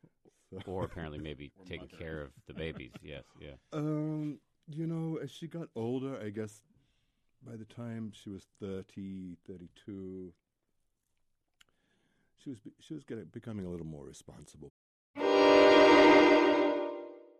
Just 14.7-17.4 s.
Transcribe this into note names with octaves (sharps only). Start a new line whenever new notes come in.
D4 D#4 F4 G4 A#4 B4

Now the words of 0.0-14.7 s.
So, Or apparently maybe taking mother. care of the babies. Yes, yeah. um, you know, as she got older, I guess by the time she was 30, 32, she was she was getting becoming a little more responsible.